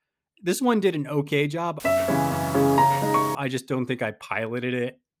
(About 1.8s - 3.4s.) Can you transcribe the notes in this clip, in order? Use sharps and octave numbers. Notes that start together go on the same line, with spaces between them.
F#2 E5
C#3 E3 G#3 C#4
F#2
C#3 E3 G#3 C#4
C#3 A#5
G#3 D#4
C#6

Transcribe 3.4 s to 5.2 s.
I just don't think I piloted it